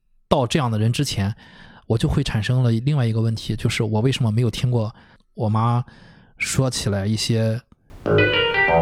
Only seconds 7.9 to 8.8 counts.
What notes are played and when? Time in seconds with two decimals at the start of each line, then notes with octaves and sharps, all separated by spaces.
8.06 G#1
8.18 B4
8.33 A#4
8.54 G4
8.68 E2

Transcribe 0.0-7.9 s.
到这样的人之前，我就会产生了另外一个问题，就是我为什么没有听过我妈说起来一些